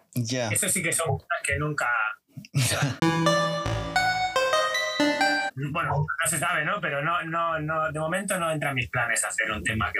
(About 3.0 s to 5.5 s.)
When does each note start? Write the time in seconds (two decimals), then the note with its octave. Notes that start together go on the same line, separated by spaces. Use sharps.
3.02 E3
3.26 D5
3.65 A1
3.96 F#5
4.36 C5
4.53 D#5
4.74 B6
5.00 D4
5.21 G5